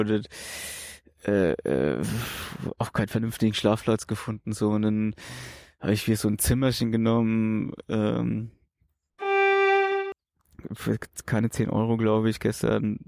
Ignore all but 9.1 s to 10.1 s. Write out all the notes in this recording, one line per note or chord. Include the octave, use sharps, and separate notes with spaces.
G4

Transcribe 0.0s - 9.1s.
Und, äh, äh, auch keinen vernünftigen Schlafplatz gefunden so und dann habe ich mir so ein Zimmerchen genommen ähm,